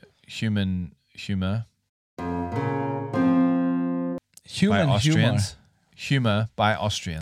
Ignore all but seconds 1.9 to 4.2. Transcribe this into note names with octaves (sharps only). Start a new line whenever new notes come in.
F2
A#2 C#3
F3 C4